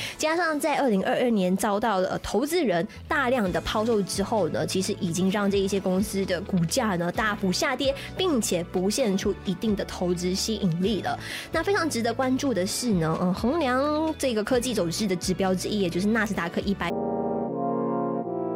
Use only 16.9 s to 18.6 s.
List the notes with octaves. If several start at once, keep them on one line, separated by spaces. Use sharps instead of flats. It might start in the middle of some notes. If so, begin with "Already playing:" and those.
Already playing: E2 C#3 G3 A#3
C#3 F3 A#3 F4
A#2 F3 A#3 E4 G4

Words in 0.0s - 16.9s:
加上在二零二二年遭到了投资人大量的抛售之后呢，其实已经让这一些公司的股价呢大幅下跌，并且不现出一定的投资吸引力了。那非常值得关注的是呢，嗯，衡量这个科技走势的指标之一，也就是纳斯达克一百。